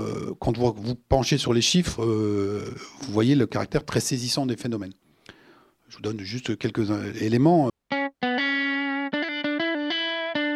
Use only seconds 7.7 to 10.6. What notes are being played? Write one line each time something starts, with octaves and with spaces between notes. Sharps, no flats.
C#4
B3
C#4
D4
E4
D4
D4
E4
D4
E4
D4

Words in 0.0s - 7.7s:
quand vous, vous penchez sur les chiffres, vous voyez le caractère très saisissant des phénomènes. Je vous donne juste quelques éléments.